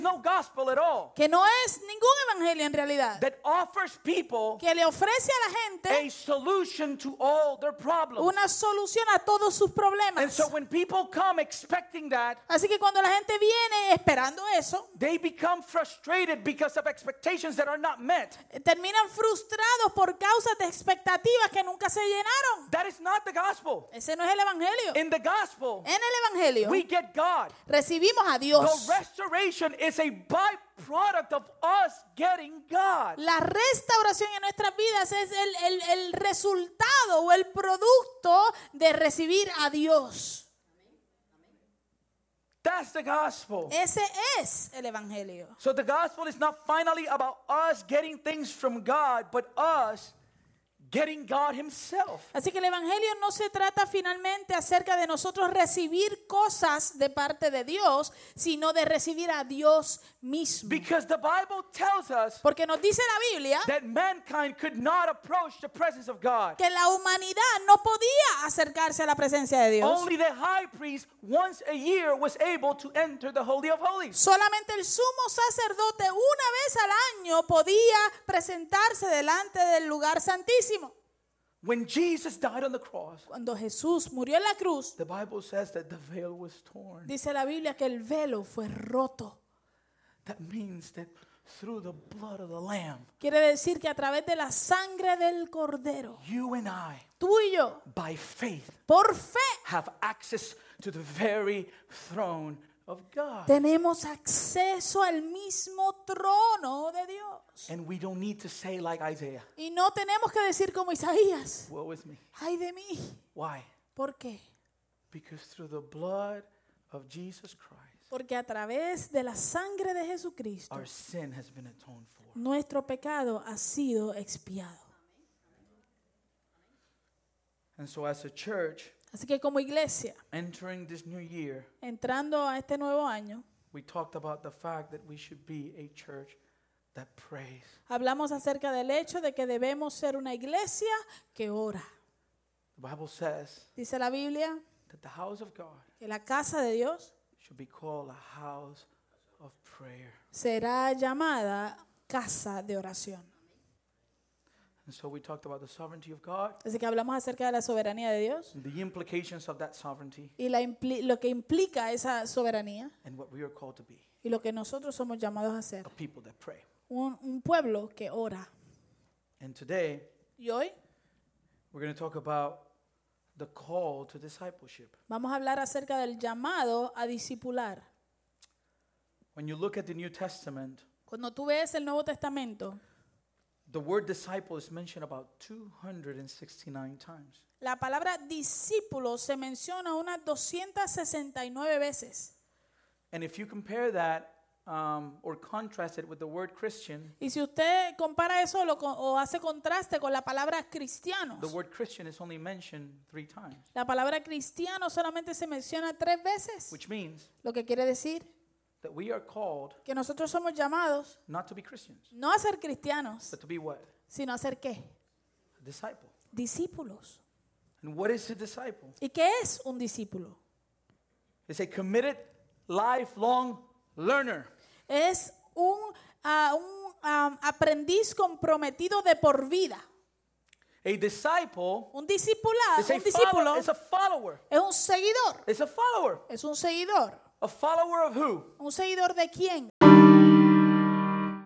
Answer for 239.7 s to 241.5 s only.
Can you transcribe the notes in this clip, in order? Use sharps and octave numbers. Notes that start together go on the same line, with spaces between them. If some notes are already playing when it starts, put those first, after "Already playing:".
D#3 G3 D4 D5 B5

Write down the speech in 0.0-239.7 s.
no gospel at all, que no es ningún Evangelio en realidad, that offers people que le ofrece a la a gente solution to all their problems. una solución a todos sus And problemas. so when people come expecting that, Así que cuando la gente viene esperando eso, they become frustrated because of expectations that are not met. terminan frustrados por causa de expectativas que nunca se llenaron. That is not the gospel. Ese no es el Evangelio. In the gospel, En el Evangelio we get God. recibimos a The Dios. restoration is a byproduct of us getting God. La restauración en nuestras vidas es el, el- el resultado o el producto de recibir a Dios. That's the gospel. Ese es el Evangelio. So the gospel is not finally about us getting things from God, but us getting God Himself. Así que el Evangelio no se trata finalmente acerca de nosotros recibir cosas de parte de Dios, sino de recibir a Dios mismo. Because the Bible tells us Porque nos dice la Biblia that mankind could not approach the presence of God. que la humanidad no podía acercarse a la presencia de Dios. Only the high priest once a year was able to enter the Holy of Holies. Solamente el sumo sacerdote una vez al año podía presentarse delante del lugar santísimo. When Jesus died on the cross, Cuando Jesús murió en la cruz, the Bible says that the veil was torn. dice la Biblia que el velo fue roto. That means that through the blood of the Lamb, Quiere decir que a través de la sangre del cordero, you and I, tú y yo, by faith, por fe, have access to the very throne of God. tenemos acceso al mismo trono de Dios. And we don't need to say like Isaiah, Y no tenemos que decir como Isaías, woe is me. ay de mí. Why? ¿Por qué? Because through the blood of Jesus Christ, Porque a través de la sangre de Jesucristo, our sin has been atoned for. nuestro pecado ha sido expiado. And so, as a church, Así que como iglesia, entering this new year, entrando a este nuevo año, we talked about the fact that we should be a church that prays. hablamos acerca del hecho de que debemos ser una iglesia que ora. The Bible says Dice la Biblia that the house of God que la casa de Dios should be called a house of prayer. será llamada casa de oración. And so we talked about the sovereignty of God Así que hablamos acerca de la soberanía de Dios and the implications of that sovereignty y la impli- lo que implica esa soberanía and what we are called to be y lo que nosotros somos llamados a hacer. a people that pray. Un, un pueblo que ora. And today Y hoy we're going to talk about the call to discipleship. vamos a hablar acerca del llamado a discipular. When you look at the New Testament, Cuando tú ves el Nuevo Testamento, the word disciple is mentioned about 269 times. la palabra discípulo se menciona unas 269 veces. And if you compare that um, or contrast it with the word Christian, Y si usted compara eso lo o hace contraste con la palabra cristianos, the word Christian is only mentioned three times, la palabra cristiano solamente se menciona tres veces, which means lo que quiere decir that we are called que nosotros somos llamados not to be Christians, no a ser cristianos, but to be what? sino a ser qué? A disciple. Discípulos. And what is a disciple? ¿Y qué es un discípulo? It's a committed, lifelong learner. Es un, ah, un aprendiz comprometido de por vida. A disciple Un discipulado, un discípulo follow, is a follower. es un seguidor. It's a follower. Es un seguidor. A follower of who? ¿Un seguidor de quién?